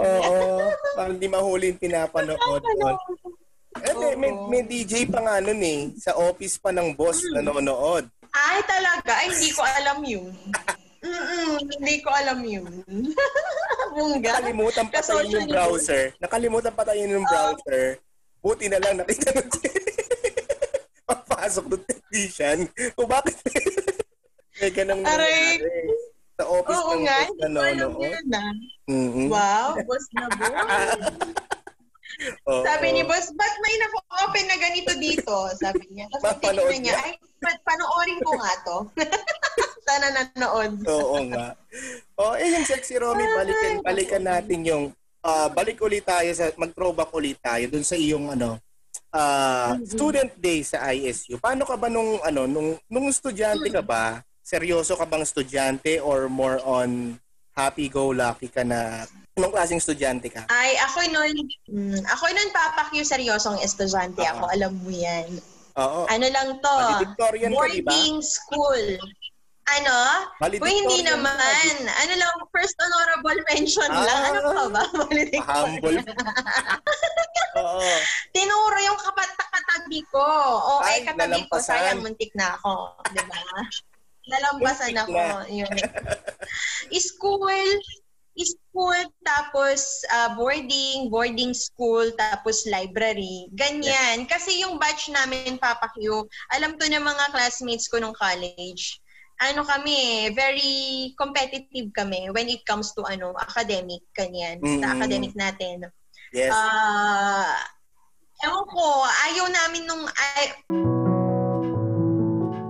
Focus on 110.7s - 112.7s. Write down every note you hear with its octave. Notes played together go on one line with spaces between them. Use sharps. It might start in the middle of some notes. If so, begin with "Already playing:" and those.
Already playing: F#3 E4
B2
F#3
B3
E4
A2
E3
A3
F#4